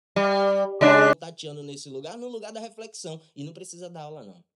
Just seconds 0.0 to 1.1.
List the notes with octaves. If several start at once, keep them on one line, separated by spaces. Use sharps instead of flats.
G3
C#3 G#3 D4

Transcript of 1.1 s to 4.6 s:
tateando nesse lugar no lugar da reflexão e não precisa dar aula não.